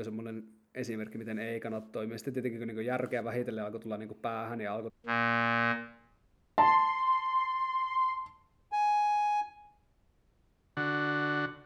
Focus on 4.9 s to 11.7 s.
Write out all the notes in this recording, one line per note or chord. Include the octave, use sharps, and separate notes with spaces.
A#2
A5 C6
G#5
D3 F#4